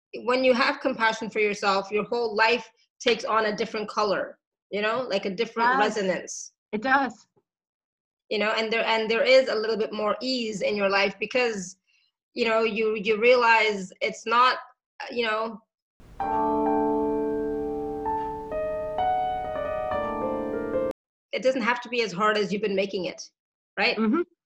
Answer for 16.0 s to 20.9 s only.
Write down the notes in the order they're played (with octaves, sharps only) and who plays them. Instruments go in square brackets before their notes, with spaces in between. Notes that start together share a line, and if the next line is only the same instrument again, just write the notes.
[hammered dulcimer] F#2 D3 A3 D4 [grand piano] G5
[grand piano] G5
A5
D#5
F#5
D#5
D5
D#5
[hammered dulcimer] A2 G3 A#3 D4 [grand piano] D5
[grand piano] C5
A#4
C5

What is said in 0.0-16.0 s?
when you have compassion for yourself, your whole life takes on a different color. You know, like a different yes, resonance. It does you know and there and there is a little bit more ease in your life because you know you you realize it's not you know